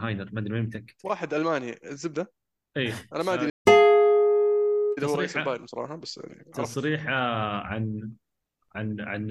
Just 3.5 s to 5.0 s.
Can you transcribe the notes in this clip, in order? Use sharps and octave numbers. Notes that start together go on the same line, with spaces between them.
G#4 F5 A5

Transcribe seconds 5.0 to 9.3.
إذا هو رئيس البايرن صراحة بس يعني. تصريح عن عن عن